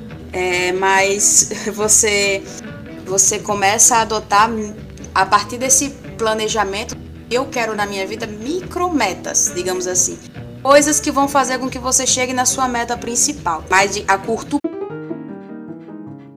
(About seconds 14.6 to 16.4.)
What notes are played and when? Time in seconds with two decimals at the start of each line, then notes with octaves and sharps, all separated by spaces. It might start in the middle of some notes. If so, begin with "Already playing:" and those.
14.64 E4
14.73 G4
14.81 G#4
14.89 D#3 A#4
15.09 A#3 C#4 E4
15.28 G3
15.49 A#3 D#4
15.68 E3
15.88 G#3 D#4
16.06 C#3